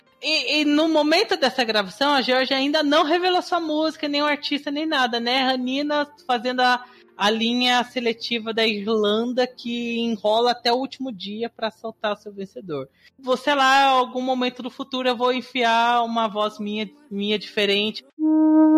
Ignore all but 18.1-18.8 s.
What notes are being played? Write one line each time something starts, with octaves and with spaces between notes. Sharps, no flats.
D#4